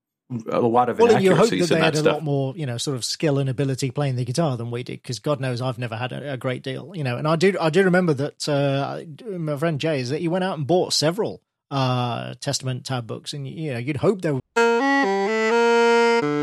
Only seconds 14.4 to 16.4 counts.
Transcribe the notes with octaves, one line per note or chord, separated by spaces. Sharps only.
A#3
C#4
G3
A3
A#3
D3